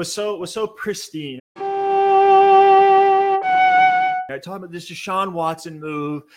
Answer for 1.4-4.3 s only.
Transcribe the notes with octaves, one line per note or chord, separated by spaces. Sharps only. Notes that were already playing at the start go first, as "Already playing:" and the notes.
G4
F#5